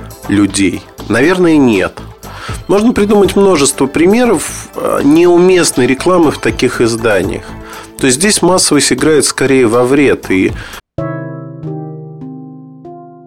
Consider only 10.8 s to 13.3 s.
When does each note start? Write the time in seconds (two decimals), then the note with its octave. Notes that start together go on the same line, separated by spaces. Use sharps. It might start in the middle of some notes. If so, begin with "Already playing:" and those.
10.98 C3 D#3 E4 C5 C#5 E5
11.63 D#3 G4
12.21 C4
12.85 F4